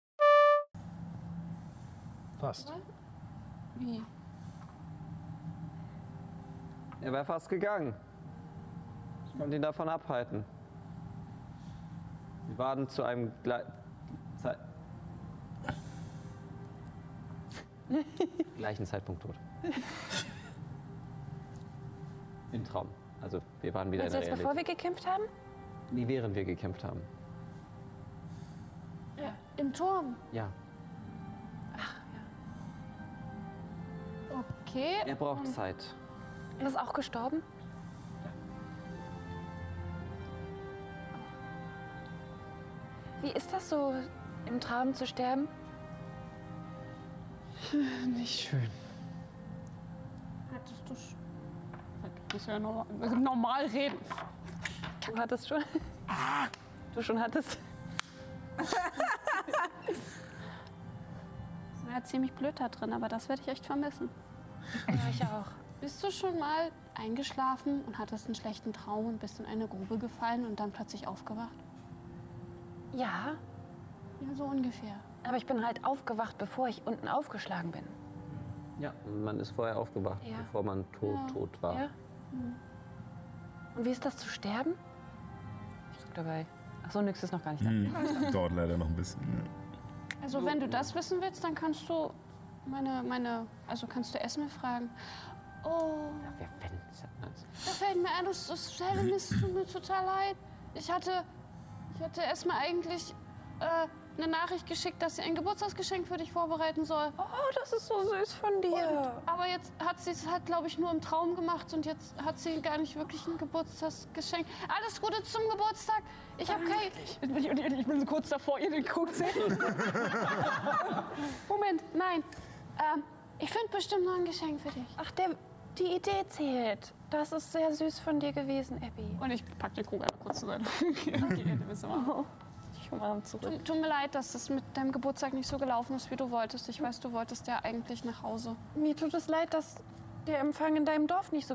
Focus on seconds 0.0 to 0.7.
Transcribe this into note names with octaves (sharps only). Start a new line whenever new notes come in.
D5